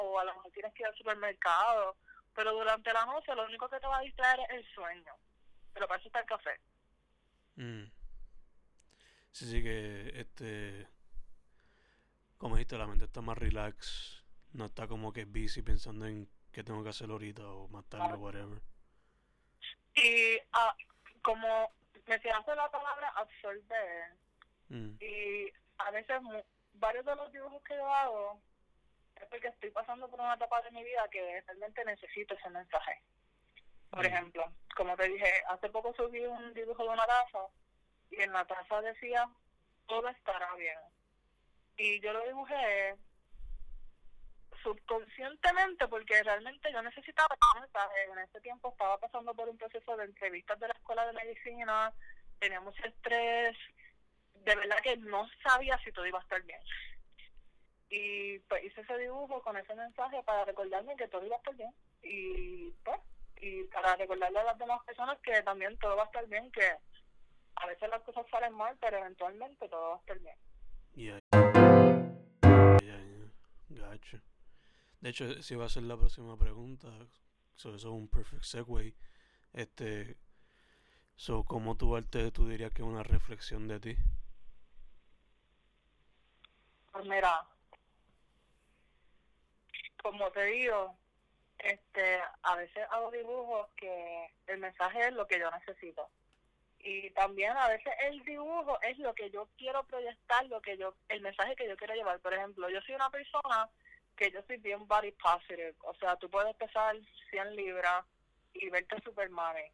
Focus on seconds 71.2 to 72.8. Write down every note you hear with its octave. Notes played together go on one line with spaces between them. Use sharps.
G#2
G#2 C3 F3 B3 F4
G1 G2 B2 D3 G3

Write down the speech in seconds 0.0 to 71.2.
o a lo mejor tienes que ir al supermercado, pero durante la noche lo único que te va a distraer es el sueño, pero para eso está el café. Mm. Sí, sí que este como dijiste, la mente está más relax, no está como que busy pensando en qué tengo que hacer ahorita o más tarde o whatever. Y ah, como mencionaste la palabra absorber, Mm. y a veces varios de los dibujos que yo hago es porque estoy pasando por una etapa de mi vida que realmente necesito ese mensaje. Por Mm. ejemplo, como te dije, hace poco subí un dibujo de una taza y en la taza decía, todo estará bien. Y yo lo dibujé subconscientemente porque realmente yo necesitaba ese mensaje. En ese tiempo estaba pasando por un proceso de entrevistas de la escuela de medicina, tenía mucho estrés, de verdad que no sabía si todo iba a estar bien. Y pues hice ese dibujo con ese mensaje para recordarme que todo iba a estar bien. Y pues, y para recordarle a las demás personas que también todo va a estar bien, que a veces las cosas salen mal, pero eventualmente todo va a estar bien. Ya,